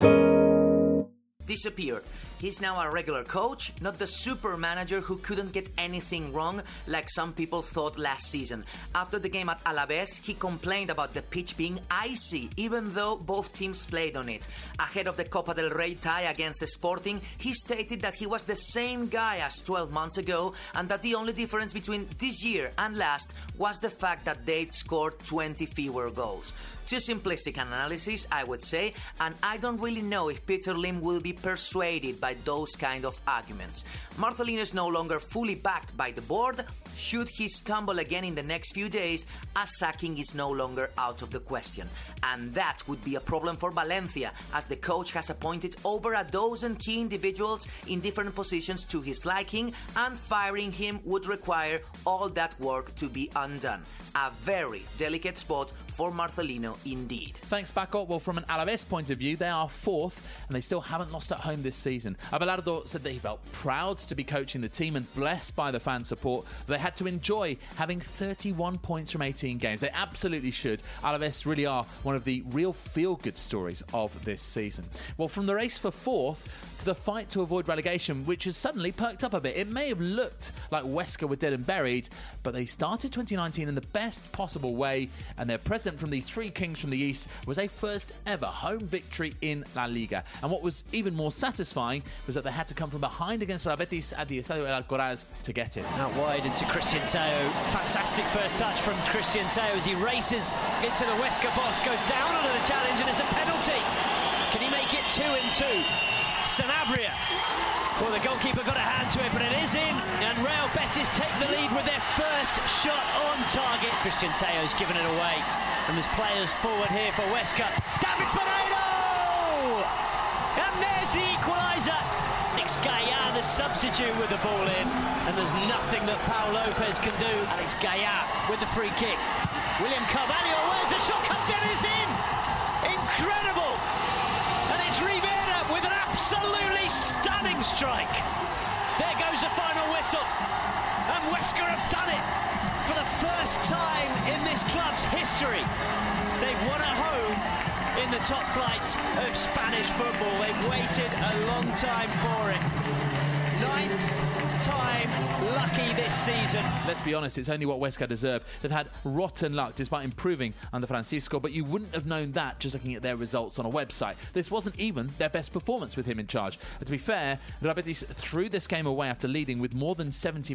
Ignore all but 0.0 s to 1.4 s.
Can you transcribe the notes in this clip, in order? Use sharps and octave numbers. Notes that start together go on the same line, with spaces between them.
E2 G#3 C#4 A#4 D#5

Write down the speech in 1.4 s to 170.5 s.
Disappeared. He's now a regular coach, not the super manager who couldn't get anything wrong like some people thought last season. After the game at Alaves, he complained about the pitch being icy, even though both teams played on it. Ahead of the Copa del Rey tie against Sporting, he stated that he was the same guy as 12 months ago and that the only difference between this year and last was the fact that they'd scored 20 fewer goals. Too simplistic an analysis, I would say, and I don't really know if Peter Lim will be persuaded by those kind of arguments. Marcelino is no longer fully backed by the board. Should he stumble again in the next few days, a sacking is no longer out of the question. And that would be a problem for Valencia, as the coach has appointed over a dozen key individuals in different positions to his liking, and firing him would require all that work to be undone. A very delicate spot for Marcelino indeed. Thanks, Paco. Well, from an Alaves point of view, they are fourth and they still haven't lost at home this season. Abelardo said that he felt proud to be coaching the team and blessed by the fan support. They had to enjoy having 31 points from 18 games. They absolutely should. Alaves really are one of the real feel good stories of this season. Well, from the race for fourth, to the fight to avoid relegation, which has suddenly perked up a bit. It may have looked like Huesca were dead and buried, but they started 2019 in the best possible way, and their from the Three Kings from the East was a first ever home victory in La Liga. And what was even more satisfying was that they had to come from behind against Real Betis at the Estadio El Alcoraz to get it. Out wide into Cristian Tello. Fantastic first touch from Cristian Tello as he races into the Huesca box, goes down under the challenge, and it's a penalty. Can he make it two in two? Sanabria. Well, the goalkeeper got a hand to it, but it is in, and Real Betis take the lead with their first shot on target. Cristian Tello's given it away, and there's players forward here for Huesca. David Ferreiro! And there's the equaliser. Alex Gaya, the substitute with the ball in, and there's nothing that Pau Lopez can do. Alex Gaya with the free kick. William Carvalho, where's the shot? Comes in, it's in! Incredible! And it's Rivera with an absolutely stunning strike. There goes the final whistle. And Huesca have done it for the first time in this club's history. They've won at home in the top flight of Spanish football. They've waited a long time for it. Ninth time lucky this season. Let's be honest, it's only what Huesca deserve. They've had rotten luck despite improving under Francisco, but you wouldn't have known that just looking at their results on a website. This wasn't even their best performance with him in charge. To be fair, Real Betis threw this game away after leading with more than 70